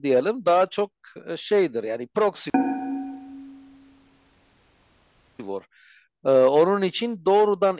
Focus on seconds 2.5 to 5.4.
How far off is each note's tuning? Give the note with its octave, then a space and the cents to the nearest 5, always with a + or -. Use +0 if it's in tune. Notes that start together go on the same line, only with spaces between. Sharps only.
C#4 -30